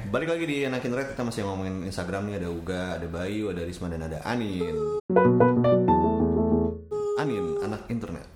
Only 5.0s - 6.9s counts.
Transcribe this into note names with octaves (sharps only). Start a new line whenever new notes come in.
F#3
B4
B2
B2 B4
B2
D5
F#3
E2 A5
A3
E2
A3
E2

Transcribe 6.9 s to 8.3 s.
Anin, anak internet.